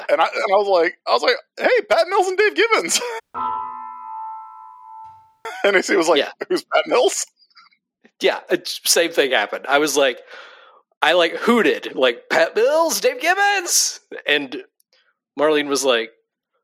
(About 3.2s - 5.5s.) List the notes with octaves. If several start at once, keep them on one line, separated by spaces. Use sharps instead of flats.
A5 B5 C6 D#6 E6